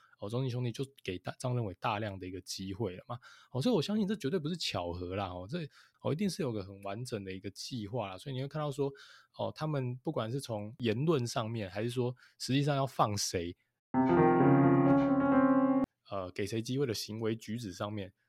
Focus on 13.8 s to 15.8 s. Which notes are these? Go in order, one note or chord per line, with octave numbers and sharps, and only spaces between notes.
C3
F3
D#3
C#3
F3
C#4
C4
C#4
C4